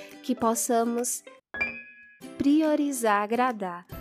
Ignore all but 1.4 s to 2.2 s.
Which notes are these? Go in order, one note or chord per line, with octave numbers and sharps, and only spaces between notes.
G#6
D7
D#7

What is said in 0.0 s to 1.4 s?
que possamos